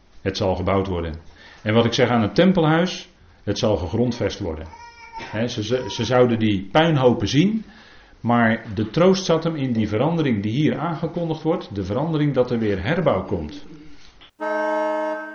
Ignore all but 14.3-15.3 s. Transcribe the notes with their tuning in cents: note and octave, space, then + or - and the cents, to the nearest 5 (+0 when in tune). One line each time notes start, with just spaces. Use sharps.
A3 -40 D#4 +0 A4 -40